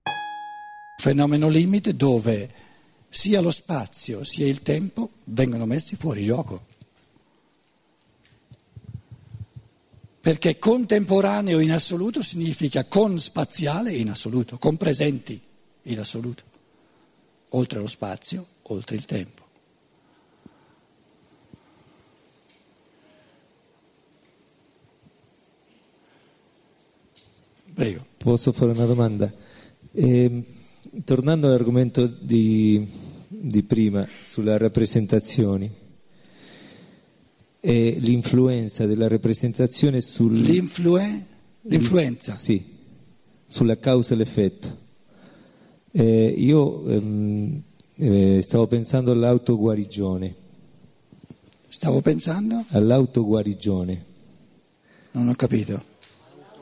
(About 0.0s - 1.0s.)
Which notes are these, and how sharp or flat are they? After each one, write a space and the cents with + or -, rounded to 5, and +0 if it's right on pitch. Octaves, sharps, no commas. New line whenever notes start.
G#5 +10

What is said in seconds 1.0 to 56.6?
fenomeno limite dove sia lo spazio sia il tempo vengono messi fuori gioco. Perché contemporaneo in assoluto significa con spaziale in assoluto, con presenti in assoluto, oltre lo spazio, oltre il tempo. Prego. Posso fare una domanda? Eh, tornando all'argomento di, di prima sulle rappresentazioni e l'influenza della rappresentazione sul... L'influen- l'influenza? Sì, sulla causa e l'effetto. Eh, io ehm, eh, stavo pensando all'autoguarigione. Stavo pensando? All'autoguarigione. Non ho capito.